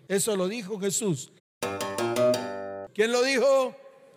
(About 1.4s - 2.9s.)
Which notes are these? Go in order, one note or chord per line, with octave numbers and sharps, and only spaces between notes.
G2
G2
A#2
B2
G2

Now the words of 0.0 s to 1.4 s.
Eso lo dijo Jesús.